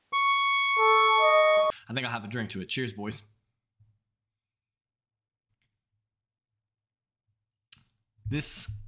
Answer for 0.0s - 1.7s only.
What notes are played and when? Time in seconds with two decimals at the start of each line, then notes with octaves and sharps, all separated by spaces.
0.13 C#6
0.78 A4
1.21 D#5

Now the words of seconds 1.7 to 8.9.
I think I'll have a drink to it. Cheers, boys. This